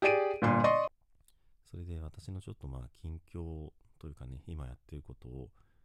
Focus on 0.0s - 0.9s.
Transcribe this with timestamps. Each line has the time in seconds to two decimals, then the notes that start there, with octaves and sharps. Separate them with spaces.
0.02 G4 G#4 D5 D7 D#7
0.42 G1 A#2 C6
0.64 D5 D#5 C6 C#6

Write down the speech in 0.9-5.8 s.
それで私のちょっとまあ近況というかね今やってることを